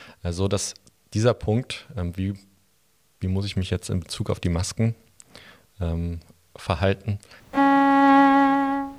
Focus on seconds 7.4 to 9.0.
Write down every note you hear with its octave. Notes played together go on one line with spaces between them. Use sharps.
C#4